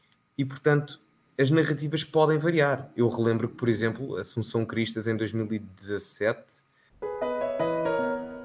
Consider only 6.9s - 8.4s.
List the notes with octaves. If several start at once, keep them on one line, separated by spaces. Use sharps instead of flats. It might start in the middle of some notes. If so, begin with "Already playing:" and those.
G#4 B4
B3 B4 D#5
C#5 E5
E3 B4 D#5
A#4 C#5
B3